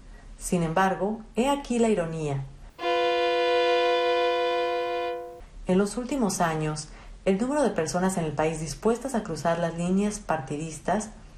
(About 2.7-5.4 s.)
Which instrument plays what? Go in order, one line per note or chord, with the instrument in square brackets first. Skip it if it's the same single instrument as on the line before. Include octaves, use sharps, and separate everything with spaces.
[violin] F4 B4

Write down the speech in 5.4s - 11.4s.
En los últimos años, el número de personas en el país dispuestas a cruzar las líneas partidistas